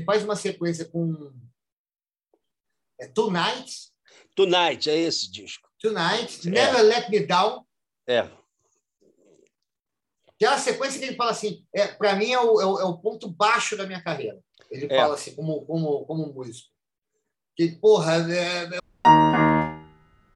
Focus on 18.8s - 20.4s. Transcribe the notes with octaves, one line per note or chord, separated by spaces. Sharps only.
D#2 D#3 A#5
D#2 D#3